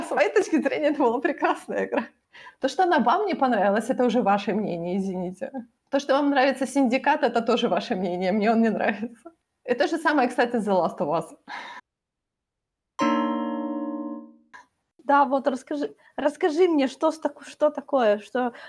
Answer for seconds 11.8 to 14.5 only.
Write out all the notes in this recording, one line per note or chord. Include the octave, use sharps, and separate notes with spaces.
A#3 D4 D#4 C#5 A#5 C6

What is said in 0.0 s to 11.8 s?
С моей точки зрения, это была прекрасная игра. То, что она вам не понравилась, это уже ваше мнение, извините. То, что вам нравится Синдикат, это тоже ваше мнение. Мне он не нравится. И то же самое, кстати, The Last of Us.